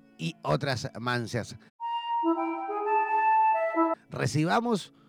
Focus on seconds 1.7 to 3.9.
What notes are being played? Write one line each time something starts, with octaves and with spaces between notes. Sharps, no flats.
A#5
E4
G5
G#4
A5
A5
E5
E4